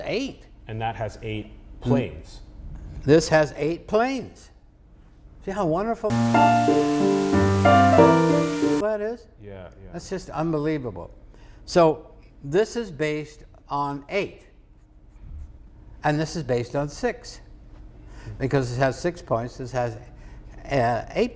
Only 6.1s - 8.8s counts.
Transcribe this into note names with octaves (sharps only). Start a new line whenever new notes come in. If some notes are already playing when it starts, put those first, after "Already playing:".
Already playing: A#2
D4 F5 A5
D3
G3
G2
C4 D5 F5
E5
E3 A#4 D5
D4
D3